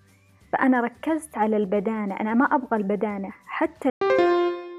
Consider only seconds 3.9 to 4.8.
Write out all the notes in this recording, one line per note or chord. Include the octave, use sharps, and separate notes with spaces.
G4
C5
F4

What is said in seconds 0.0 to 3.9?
فأنا ركزت على البدانة. أنا ما أبغى البدانة. حتى